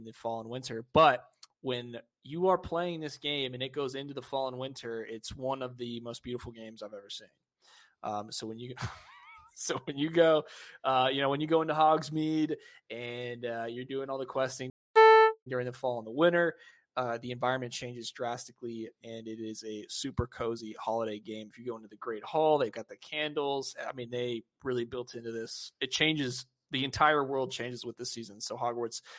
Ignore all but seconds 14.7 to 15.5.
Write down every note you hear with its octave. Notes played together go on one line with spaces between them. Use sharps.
A4